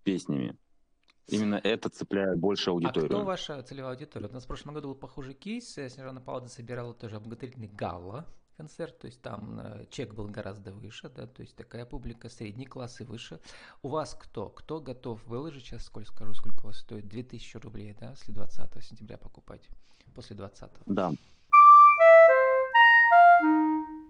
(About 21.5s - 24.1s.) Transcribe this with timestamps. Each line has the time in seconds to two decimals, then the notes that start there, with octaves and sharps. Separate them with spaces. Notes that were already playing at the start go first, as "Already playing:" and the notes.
21.53 D6
22.00 E5
22.29 C5
22.75 A#5
23.11 F5
23.42 D#4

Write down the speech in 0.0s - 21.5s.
песнями. Именно это цепляет больше аудиторию. А кто ваша целевая аудитория? У нас в прошлом году был похожий кейс. Снежана Павловна собирала тоже благотворительный гала концерт, то есть там э, чек был гораздо выше, да, то есть такая публика средний класс и выше. У вас кто? Кто готов выложить, сейчас сколько скажу, сколько у вас стоит? 2000 рублей, да, если 20 сентября покупать, после 20 Да.